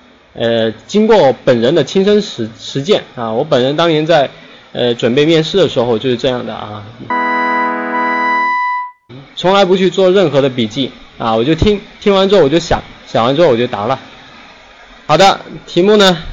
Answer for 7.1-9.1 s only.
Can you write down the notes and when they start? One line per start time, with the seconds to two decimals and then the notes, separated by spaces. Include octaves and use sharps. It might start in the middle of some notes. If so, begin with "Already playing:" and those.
Already playing: G#3 B3 E4 B5
7.92 B5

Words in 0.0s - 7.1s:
呃，经过本人的亲身实实践啊，我本人当年在呃准备面试的时候就是这样的啊，